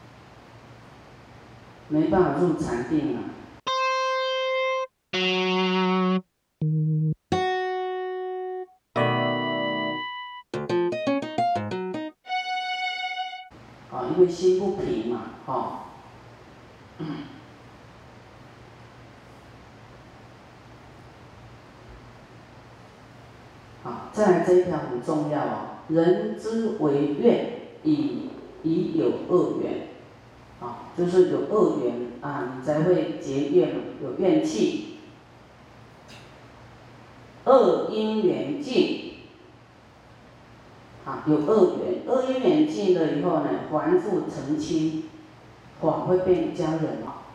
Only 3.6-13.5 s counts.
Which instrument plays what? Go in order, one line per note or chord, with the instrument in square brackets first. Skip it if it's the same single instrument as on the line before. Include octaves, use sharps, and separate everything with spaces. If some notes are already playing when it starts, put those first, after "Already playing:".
[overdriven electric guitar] C5
F#3
[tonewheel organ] D#3
[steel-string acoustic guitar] F#4
[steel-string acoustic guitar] B2 D#3 [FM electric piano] A3 D5 E5 [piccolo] B5
[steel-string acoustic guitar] D2
F3
D#5
C#4
D#4
F5
G#2
F#3
D#4
[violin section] F#5